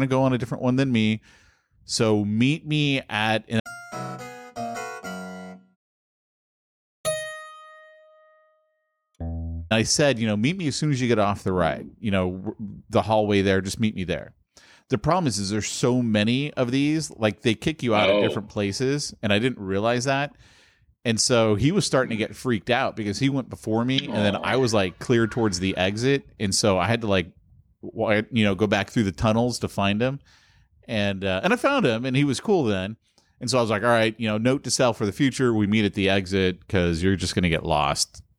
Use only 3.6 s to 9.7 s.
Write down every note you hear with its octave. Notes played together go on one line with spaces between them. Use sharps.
F5
C2 F#3 G#3 E4
B3 G#4
A#2 A#3 D#4
F#4 A4 B4 F5
F#2 F5 B5
D#5
E2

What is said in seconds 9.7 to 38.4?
I said, you know, meet me as soon as you get off the ride. You know, the hallway there. Just meet me there. The problem is, is there's so many of these. Like they kick you out Oh. at different places, and I didn't realize that. And so he was starting to get freaked out because he went before me, and then I was like clear towards the exit, and so I had to like, you know, go back through the tunnels to find him, and uh, and I found him, and he was cool then. And so I was like, all right, you know, note to self for the future: we meet at the exit because you're just going to get lost